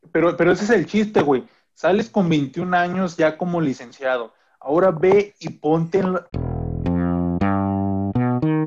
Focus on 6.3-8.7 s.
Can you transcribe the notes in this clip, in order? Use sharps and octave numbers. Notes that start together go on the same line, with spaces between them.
E1
F2
G2
B2
D#3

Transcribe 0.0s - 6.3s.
pero, pero ese es el chiste, güey. Sales con 21 años ya como licenciado. Ahora ve y ponte